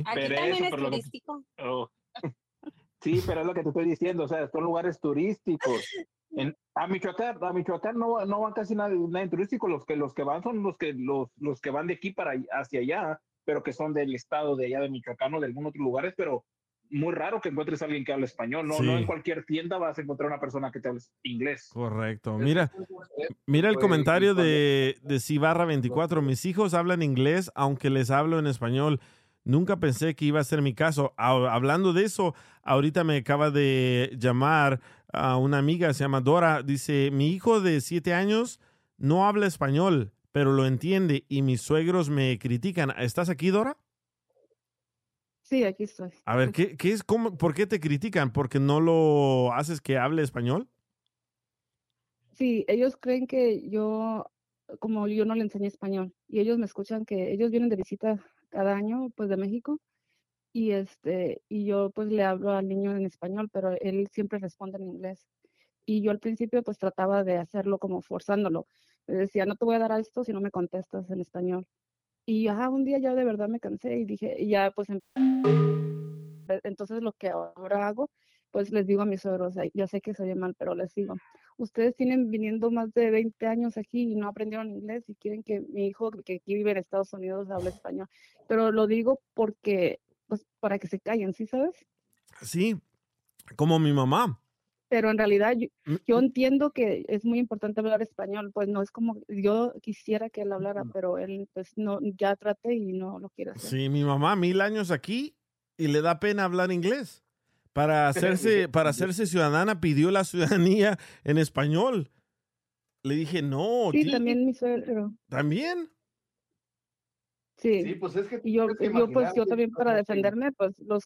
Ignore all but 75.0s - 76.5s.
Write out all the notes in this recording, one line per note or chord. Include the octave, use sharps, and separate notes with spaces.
C4
D#3 G#4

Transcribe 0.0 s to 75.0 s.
Aquí Pero también eso, es pero lo que- turístico. Oh. Sí, pero es lo que te estoy diciendo, o sea, son lugares turísticos. En, a Michoacán, a Michoacán no, no van casi nadie, nadie turístico, los que los que van son los que los, los que van de aquí para hacia allá, pero que son del estado de allá de Michoacán o de algún otro lugares, pero muy raro que encuentres a alguien que hable español, no, Sí. no en cualquier tienda vas a encontrar una persona que te hable inglés. Correcto. Mira, mira el comentario de, de Cibarra 24. Mis hijos hablan inglés, aunque les hablo en español. Nunca pensé que iba a ser mi caso. Hablando de eso, ahorita me acaba de llamar a una amiga, se llama Dora. Dice, mi hijo de siete años no habla español, pero lo entiende y mis suegros me critican. ¿Estás aquí, Dora? Sí, aquí estoy. A ver, ¿qué, qué es, cómo, ¿por qué te critican? ¿Porque no lo haces que hable español? Sí, ellos creen que yo, como yo no le enseñé español, y ellos me escuchan que ellos vienen de visita cada año, pues de México, y este, y yo pues le hablo al niño en español, pero él siempre responde en inglés. Y yo al principio pues trataba de hacerlo como forzándolo. Le decía, no te voy a dar a esto si no me contestas en español. Y ajá, un día ya de verdad me cansé y dije, y ya pues en